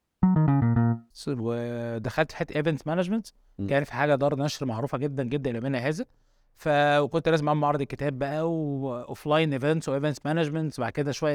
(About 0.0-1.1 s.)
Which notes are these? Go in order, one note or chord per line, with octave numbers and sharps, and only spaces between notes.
F#3
D#3
C#3
A#2
A#2